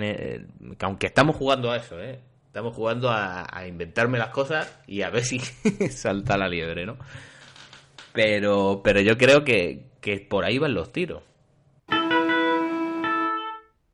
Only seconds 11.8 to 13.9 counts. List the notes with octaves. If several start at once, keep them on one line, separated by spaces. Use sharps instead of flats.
E4 A4
B4
B4
A4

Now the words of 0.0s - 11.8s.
el, aunque estamos jugando a eso, ¿eh? Estamos jugando a, inventarme las cosas y a ver si salta la liebre, ¿no? Pero, pero yo creo que, por ahí van los tiros.